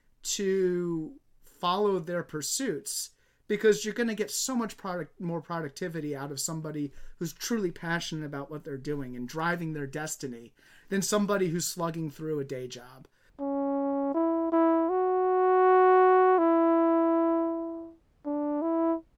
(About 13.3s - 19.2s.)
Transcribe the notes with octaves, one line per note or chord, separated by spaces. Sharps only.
C#4
E4
E4
F#4
E4
D4
E4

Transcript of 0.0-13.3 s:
to follow their pursuits because you're going to get so much product more productivity out of somebody who's truly passionate about what they're doing and driving their destiny than somebody who's slugging through a day job